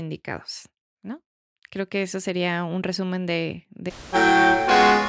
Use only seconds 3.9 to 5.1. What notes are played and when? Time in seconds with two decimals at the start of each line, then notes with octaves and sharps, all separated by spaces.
4.13 A2 F#3 G5
4.68 G#3 B3 C#4 F4 F#4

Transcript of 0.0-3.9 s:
indicados. Creo que eso sería un resumen de,